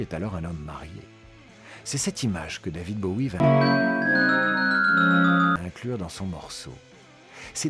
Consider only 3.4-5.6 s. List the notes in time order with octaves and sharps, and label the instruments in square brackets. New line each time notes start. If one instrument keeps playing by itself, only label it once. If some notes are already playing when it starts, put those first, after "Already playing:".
Already playing: [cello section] C#3 F#3 A#3 C#4 E4
[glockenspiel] G6
[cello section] G3 C4 D#4 [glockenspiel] G#6
[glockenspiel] F#6
E6
E6
F#6
F6
[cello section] F3 G#3 C#4 [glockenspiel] F6
[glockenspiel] E6
E6
D#6
D#6